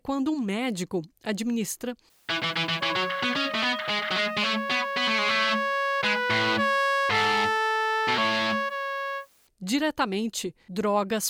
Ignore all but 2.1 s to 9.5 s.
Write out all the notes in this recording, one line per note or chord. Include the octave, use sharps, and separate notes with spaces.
E3
E3
E3
E3
E3 C#5
F#3
B3
C#4 D#5
A3
B3
G#3
F#3
G#3
G#3
A3 C#5
B3
B3
A3
G#3
A3
G#3 B4
A2
C#5
G#2 A4
B2
A2 C#5
C#5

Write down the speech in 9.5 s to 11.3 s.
diretamente drogas